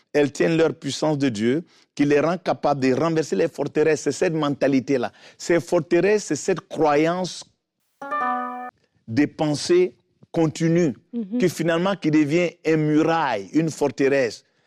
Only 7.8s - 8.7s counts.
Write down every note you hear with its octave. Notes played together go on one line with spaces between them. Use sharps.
C#4
D5
B3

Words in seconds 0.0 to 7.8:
Elles tiennent leur puissance de Dieu, qui les rend capables de renverser les forteresses. C'est cette mentalité-là. Ces forteresses, c'est cette croyance